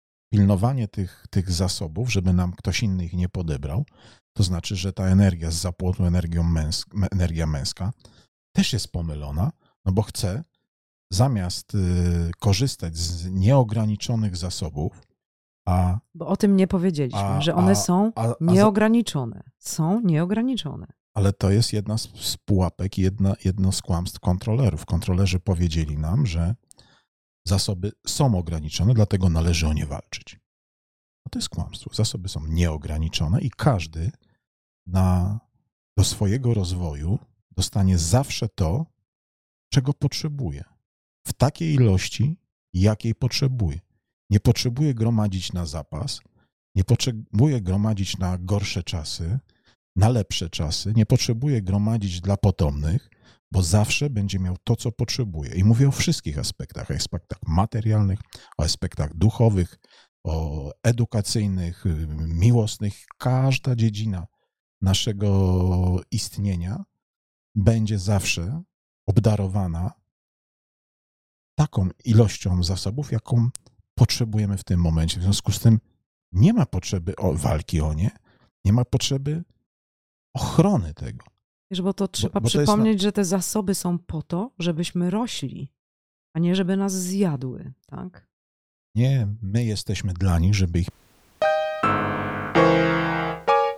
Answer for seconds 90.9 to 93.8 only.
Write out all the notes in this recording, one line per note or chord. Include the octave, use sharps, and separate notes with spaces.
D#5 G5 G6
G1 G#2 E6
C#2 E3 A#4 C5 C#6
A#4 C#5 G#5 D6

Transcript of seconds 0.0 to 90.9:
Pilnowanie tych, tych zasobów, żeby nam ktoś inny ich nie podebrał, to znaczy, że ta energia z zapłotu, energią męsk, energia męska, też jest pomylona, no bo chce zamiast y, korzystać z nieograniczonych zasobów, a. Bo o tym nie powiedzieliśmy, a, że one a, są nieograniczone. Są nieograniczone. Ale to jest jedna z, z pułapek, jedna, jedno z kłamstw kontrolerów. Kontrolerzy powiedzieli nam, że Zasoby są ograniczone, dlatego należy o nie walczyć. No to jest kłamstwo. Zasoby są nieograniczone i każdy na, do swojego rozwoju dostanie zawsze to, czego potrzebuje. W takiej ilości, jakiej potrzebuje. Nie potrzebuje gromadzić na zapas, nie potrzebuje gromadzić na gorsze czasy, na lepsze czasy, nie potrzebuje gromadzić dla potomnych, bo zawsze będzie miał to, co potrzebuje. I mówię o wszystkich aspektach, o aspektach materialnych, o aspektach duchowych, o edukacyjnych, miłosnych. Każda dziedzina naszego istnienia będzie zawsze obdarowana taką ilością zasobów, jaką potrzebujemy w tym momencie. W związku z tym nie ma potrzeby o walki o nie, nie ma potrzeby ochrony tego. Wiesz, bo to trzeba bo, bo przypomnieć, to na... że te zasoby są po to, żebyśmy rośli, a nie żeby nas zjadły, tak? Nie, my jesteśmy dla nich, żeby ich